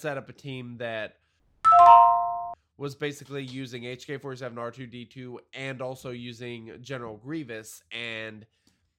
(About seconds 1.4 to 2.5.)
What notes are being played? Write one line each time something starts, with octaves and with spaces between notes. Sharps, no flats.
E6
F5
C6
A#5